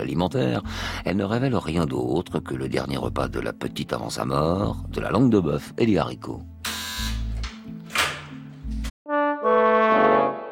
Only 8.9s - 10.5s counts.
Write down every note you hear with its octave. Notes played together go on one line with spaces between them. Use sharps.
D4
A3 B4 C#6
G1 C#3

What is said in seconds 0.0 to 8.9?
alimentaire, elle ne révèle rien d'autre que le dernier repas de la petite avant sa mort, de la langue de bœuf et des haricots.